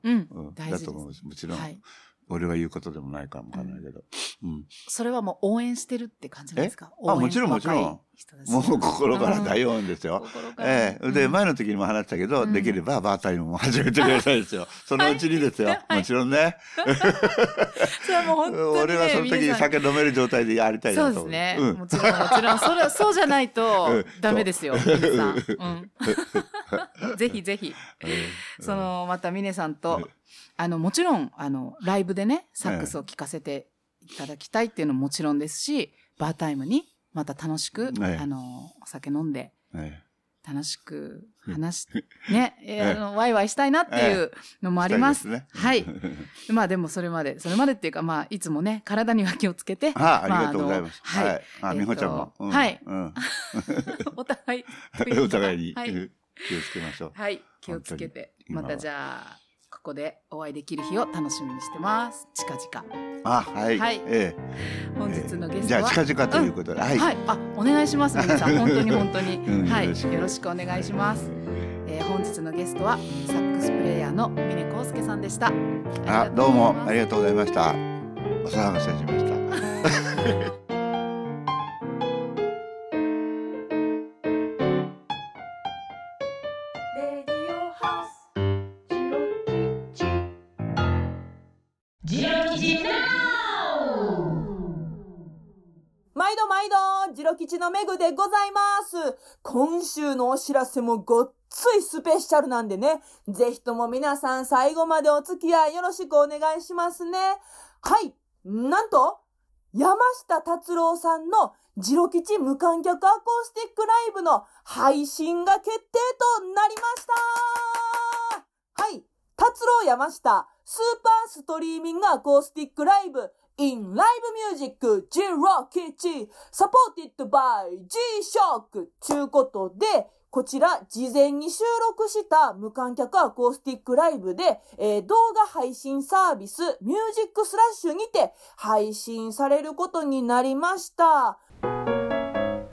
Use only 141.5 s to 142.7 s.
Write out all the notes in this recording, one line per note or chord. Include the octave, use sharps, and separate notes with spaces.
B2 G#4 B4
A#3 A#4 C#5
C#4 C#5 E5
G#2 C#5 E5